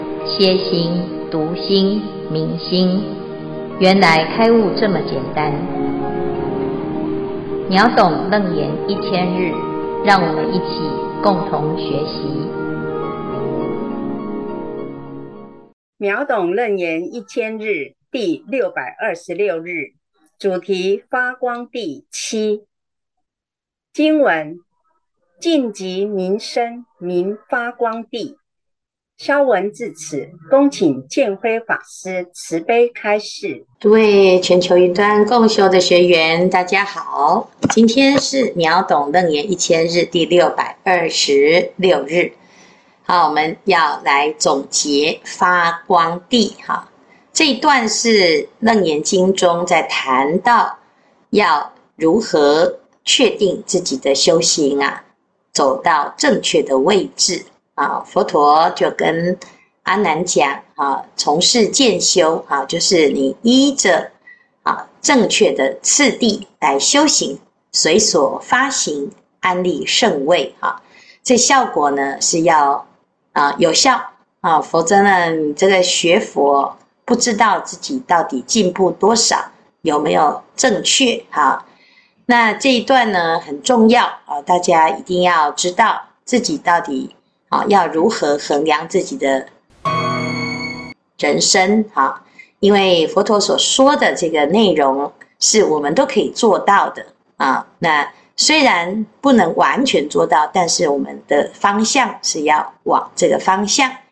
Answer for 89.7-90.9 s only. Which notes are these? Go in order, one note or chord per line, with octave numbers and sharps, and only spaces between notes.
F#2 B2 D#3 E3 B3 D#5 C#6 C#7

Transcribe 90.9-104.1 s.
人生？哈，因为佛陀所说的这个内容是我们都可以做到的啊。那虽然不能完全做到，但是我们的方向是要往这个方向